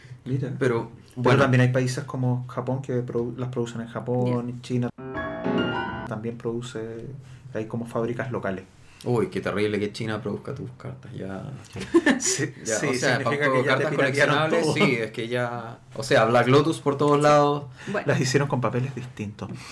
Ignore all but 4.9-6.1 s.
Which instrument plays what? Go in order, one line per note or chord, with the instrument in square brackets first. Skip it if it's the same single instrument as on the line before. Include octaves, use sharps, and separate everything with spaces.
[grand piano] C3
A#1 C#6 G#6
B2 F#3 G#3 A3 C#4
A#2 D#3 F6 F7
G5 A#5 B5 F#6
C2 A#2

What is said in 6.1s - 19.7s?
también produce, hay como fábricas locales. uy, qué terrible que China produzca tus cartas. Ya, Sí, ya, sí, o sea, para que ya cartas coleccionables, todo. sí, es que ya. O sea, Black Lotus por todos lados. Bueno, Las hicieron con papeles distintos.